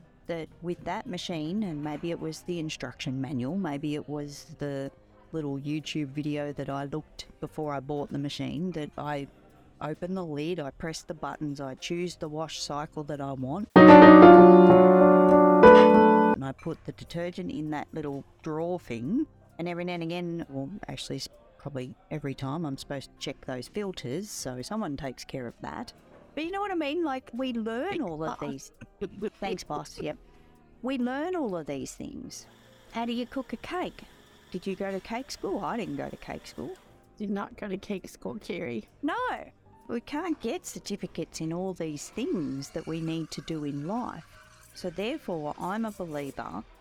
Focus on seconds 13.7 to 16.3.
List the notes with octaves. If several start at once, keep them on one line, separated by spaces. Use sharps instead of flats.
F#3 D#4
D4
D#4
D4
F4
F#3
F#3
D4
D4
A3 B4
A3